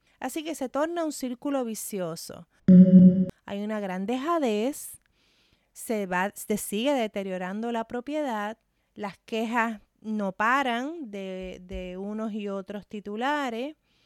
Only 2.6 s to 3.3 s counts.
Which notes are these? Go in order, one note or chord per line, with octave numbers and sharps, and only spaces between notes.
F#3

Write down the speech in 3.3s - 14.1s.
Hay una gran dejadez, se, va, se sigue deteriorando la propiedad, las quejas no paran de, de unos y otros titulares,